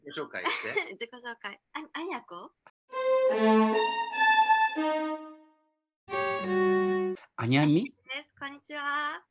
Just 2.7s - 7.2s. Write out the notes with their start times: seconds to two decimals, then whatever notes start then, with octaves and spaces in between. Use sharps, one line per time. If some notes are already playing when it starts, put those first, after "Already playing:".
2.93 C5
3.32 A3
3.76 A#5
4.15 A5
4.45 A5
4.79 D#4
6.10 G4 C#5
6.43 G3 F#4